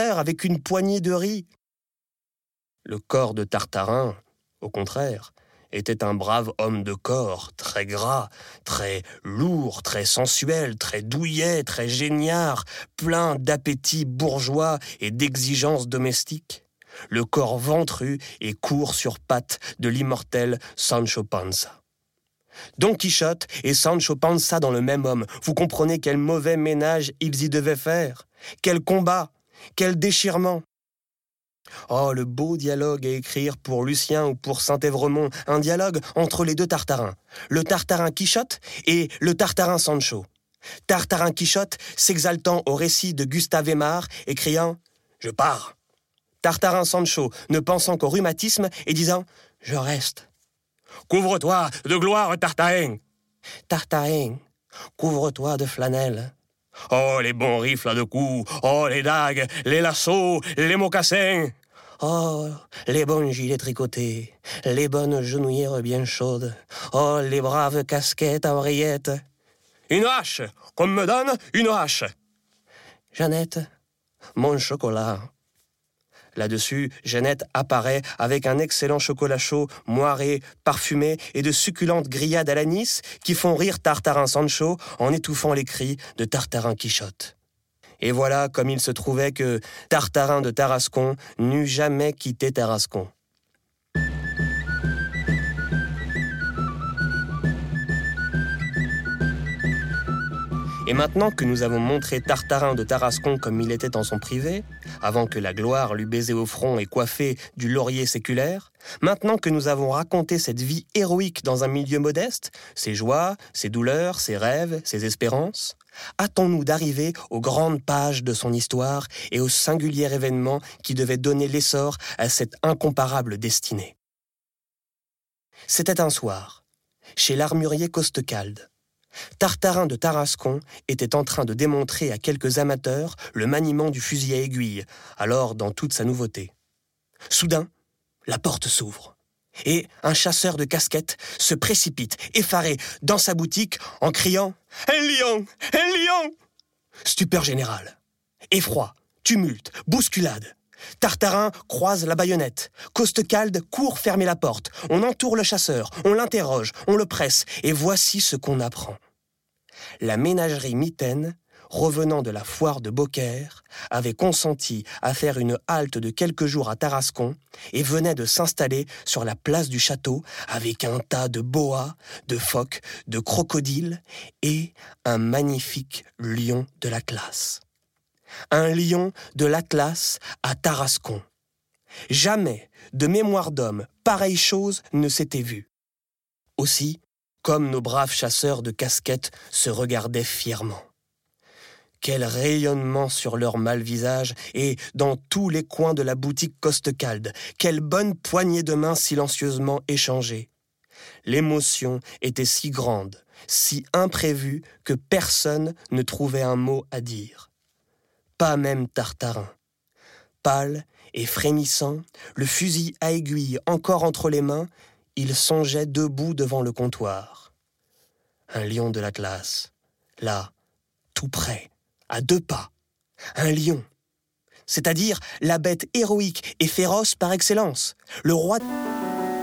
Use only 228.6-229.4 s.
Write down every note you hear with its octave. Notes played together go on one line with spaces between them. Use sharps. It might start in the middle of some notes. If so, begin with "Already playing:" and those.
Already playing: B3
D4
A3
F#3
F#3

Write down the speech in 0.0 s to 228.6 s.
heures avec une poignée de riz. Le corps de Tartarin, au contraire, était un brave homme de corps, très gras, très lourd, très sensuel, très douillet, très géniard, plein d'appétit bourgeois et d'exigences domestiques. Le corps ventru et court sur pattes de l'immortel Sancho Panza. Don Quichotte et Sancho Panza dans le même homme, vous comprenez quel mauvais ménage ils y devaient faire, quel combat, quel déchirement. Oh, le beau dialogue à écrire pour Lucien ou pour Saint-Évremont, un dialogue entre les deux Tartarins, le Tartarin Quichotte et le Tartarin Sancho. Tartarin Quichotte s'exaltant au récit de Gustave Aimard et criant⁇ Je pars!⁇ Tartarin Sancho ne pensant qu'au rhumatisme et disant⁇ Je reste⁇ Couvre-toi de gloire, Tartarin Tartarin, couvre-toi de flanelle. Oh, les bons rifles de coups, oh, les dagues, les lassos, les mocassins. Oh, les bons gilets tricotés, les bonnes genouillères bien chaudes, oh, les braves casquettes à oreillettes. Une hache, qu'on me donne une hache. Jeannette, mon chocolat. Là-dessus, Jeannette apparaît avec un excellent chocolat chaud, moiré, parfumé et de succulentes grillades à l'anis qui font rire Tartarin Sancho en étouffant les cris de Tartarin Quichotte. Et voilà comme il se trouvait que Tartarin de Tarascon n'eût jamais quitté Tarascon. Et maintenant que nous avons montré Tartarin de Tarascon comme il était en son privé, avant que la gloire lui baisait au front et coiffé du laurier séculaire, maintenant que nous avons raconté cette vie héroïque dans un milieu modeste, ses joies, ses douleurs, ses rêves, ses espérances, hâtons-nous d'arriver aux grandes pages de son histoire et aux singuliers événements qui devaient donner l'essor à cette incomparable destinée. C'était un soir, chez l'armurier Costecalde. Tartarin de Tarascon était en train de démontrer à quelques amateurs le maniement du fusil à aiguille, alors dans toute sa nouveauté. Soudain, la porte s'ouvre. Et un chasseur de casquettes se précipite, effaré, dans sa boutique en criant Un lion Un lion Stupeur générale. Effroi, tumulte, bousculade. Tartarin croise la baïonnette. Costecalde court fermer la porte. On entoure le chasseur, on l'interroge, on le presse, et voici ce qu'on apprend la ménagerie mitaine revenant de la foire de Beaucaire, avait consenti à faire une halte de quelques jours à Tarascon et venait de s'installer sur la place du château avec un tas de boas, de phoques, de crocodiles et un magnifique lion de l'Atlas. Un lion de l'Atlas à Tarascon. Jamais, de mémoire d'homme, pareille chose ne s'était vue. Aussi, comme nos braves chasseurs de casquettes se regardaient fièrement. Quel rayonnement sur leur mal visage et dans tous les coins de la boutique Costecalde, quelle bonne poignée de mains silencieusement échangées. L'émotion était si grande, si imprévue que personne ne trouvait un mot à dire. Pas même Tartarin. Pâle et frémissant, le fusil à aiguille encore entre les mains, il songeait debout devant le comptoir. Un lion de l'Atlas, là, tout près, à deux pas. Un lion. C'est-à-dire la bête héroïque et féroce par excellence, le roi